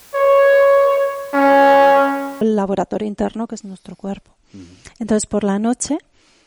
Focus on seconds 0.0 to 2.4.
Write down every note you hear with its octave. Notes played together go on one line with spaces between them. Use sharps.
C#5
C#4